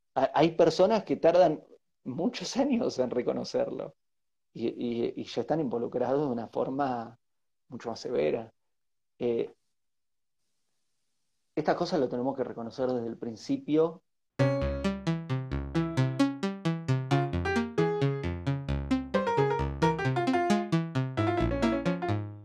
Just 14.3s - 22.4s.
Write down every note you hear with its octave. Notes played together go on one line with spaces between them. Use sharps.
C3 C#4
C#2
G3
E3
C3
C#2
E3 E4
C3
C#4
G3
E3
C3
C#3 F4
F2
G4
A#3
E3 G#4
C#3
F2
C#3
C#2
C4
G3 C5
A#4
C#3 G#4
A#4
C#2
E3 A#4
G4
C3
F4
C4
F4
G#3
E3
C3
G#2 E4
F4
E4
A#1
C#4
A#3 E4
C#4
F3 C#4
F4
G#2